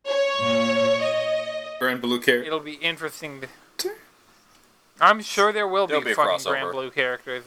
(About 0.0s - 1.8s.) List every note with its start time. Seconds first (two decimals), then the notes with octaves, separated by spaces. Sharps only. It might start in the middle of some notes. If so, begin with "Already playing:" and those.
0.09 C#5
0.40 A#2
1.01 D#5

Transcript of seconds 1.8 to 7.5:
Granblue character. It'll be interesting. To, I'm sure there will There'll be, be a fucking crossover. Granblue characters